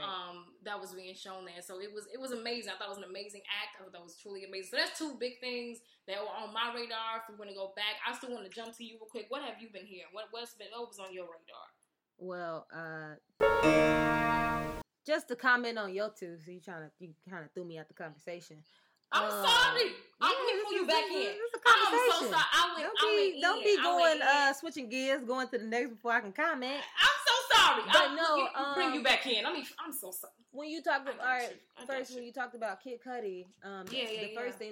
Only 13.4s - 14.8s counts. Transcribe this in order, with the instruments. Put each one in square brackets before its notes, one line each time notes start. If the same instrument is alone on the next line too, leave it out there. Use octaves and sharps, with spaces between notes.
[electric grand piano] A4 C#5 [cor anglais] A#4
[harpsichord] D#3 [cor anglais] A#3